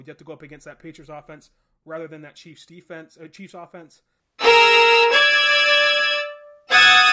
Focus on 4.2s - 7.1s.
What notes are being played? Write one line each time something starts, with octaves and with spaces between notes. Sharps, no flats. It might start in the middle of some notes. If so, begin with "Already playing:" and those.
G#4 A#4 E6
D5 E6 G#6
F#5 D#6 E6 G#6 A6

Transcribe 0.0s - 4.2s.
you have to go up against that Patriots offense rather than that Chiefs defense, uh, Chiefs offense.